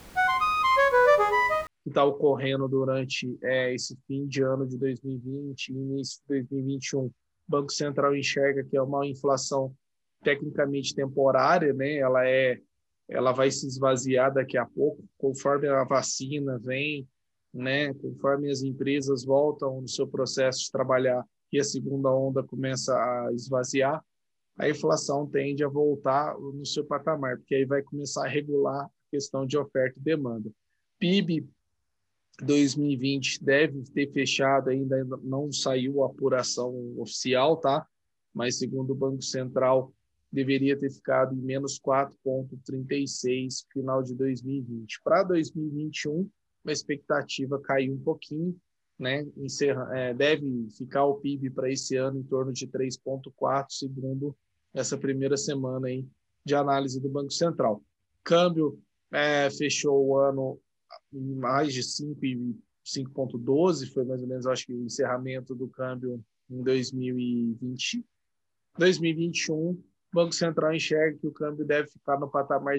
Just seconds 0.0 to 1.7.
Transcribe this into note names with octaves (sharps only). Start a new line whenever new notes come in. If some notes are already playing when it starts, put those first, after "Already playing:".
F#5
C6
D#6
C6
C#5
B4
D5
G#4
B5
D#5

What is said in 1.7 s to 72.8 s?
que está ocorrendo durante é, esse fim de ano de 2020 e início de 2021, o Banco Central enxerga que é uma inflação tecnicamente temporária, né? Ela é ela vai se esvaziar daqui a pouco, conforme a vacina vem, né, conforme as empresas voltam no seu processo de trabalhar e a segunda onda começa a esvaziar, a inflação tende a voltar no seu patamar, porque aí vai começar a regular a questão de oferta e demanda. PIB 2020 deve ter fechado, ainda não saiu a apuração oficial, tá? Mas segundo o Banco Central, deveria ter ficado em menos 4,36 final de 2020. Para 2021, a expectativa caiu um pouquinho, né? Encerra, é, deve ficar o PIB para esse ano em torno de 3,4, segundo essa primeira semana aí de análise do Banco Central. Câmbio é, fechou o ano em mais de 5,12, foi mais ou menos, acho que o encerramento do câmbio em 2020. 2021 o Banco Central enxerga que o câmbio deve ficar no patamar